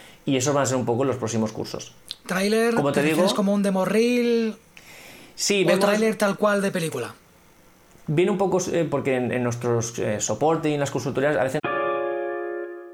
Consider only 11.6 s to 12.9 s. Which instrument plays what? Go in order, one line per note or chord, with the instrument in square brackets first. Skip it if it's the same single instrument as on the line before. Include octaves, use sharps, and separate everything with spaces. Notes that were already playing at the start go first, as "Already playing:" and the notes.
[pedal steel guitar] F4 G#4 C#5 D5 D6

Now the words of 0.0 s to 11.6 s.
Y esos van a ser un poco los próximos cursos. Trailer, como te, digo, es como un demo reel. Sí, o trailer tal cual de película. Viene un poco eh, porque en, nuestros eh, soporte y en las consultorías a veces